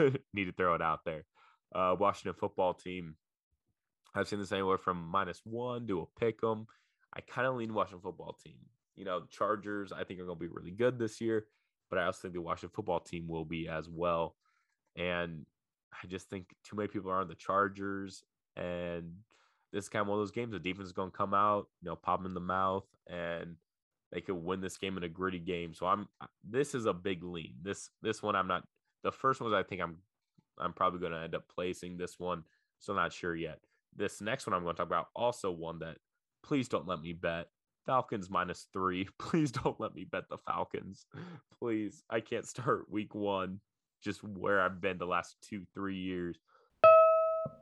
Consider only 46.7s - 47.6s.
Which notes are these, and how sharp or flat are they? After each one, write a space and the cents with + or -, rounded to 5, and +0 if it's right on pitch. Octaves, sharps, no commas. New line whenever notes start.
E5 -35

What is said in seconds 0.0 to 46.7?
need to throw it out there. Uh, Washington football team. I've seen this anywhere from minus one to a pick 'em. I kind of lean Washington football team. You know, Chargers, I think are going to be really good this year but I also think the Washington football team will be as well. And I just think too many people are on the Chargers, and this is kind of one of those games. The defense is going to come out, you know, pop them in the mouth, and they could win this game in a gritty game. So I'm this is a big lean. This this one I'm not. The first ones I think I'm I'm probably going to end up placing this one. So not sure yet. This next one I'm going to talk about also one that please don't let me bet Falcons minus three. Please don't let me bet the Falcons. Please. I can't start week one just where I've been the last two, three years